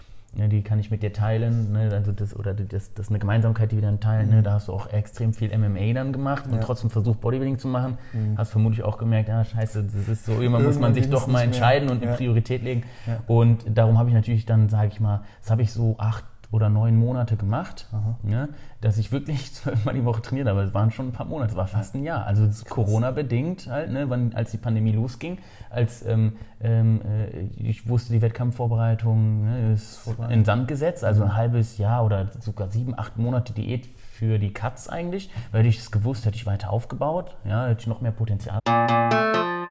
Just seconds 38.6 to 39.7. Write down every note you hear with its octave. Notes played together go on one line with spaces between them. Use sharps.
A#2
A#2
A3
F3